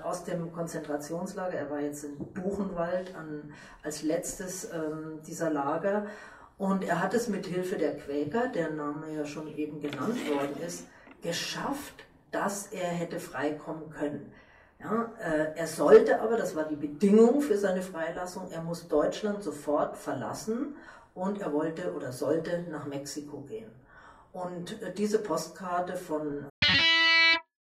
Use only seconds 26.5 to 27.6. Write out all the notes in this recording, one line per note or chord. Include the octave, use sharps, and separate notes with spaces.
D4
F#3
C#4
E4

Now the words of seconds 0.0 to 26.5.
aus dem Konzentrationslager, er war jetzt in Buchenwald an, als letztes ähm, dieser Lager, und er hat es mit Hilfe der Quäker, der Name ja schon eben genannt worden ist, geschafft, dass er hätte freikommen können. Ja, äh, er sollte aber, das war die Bedingung für seine Freilassung, er muss Deutschland sofort verlassen und er wollte oder sollte nach Mexiko gehen. Und äh, diese Postkarte von,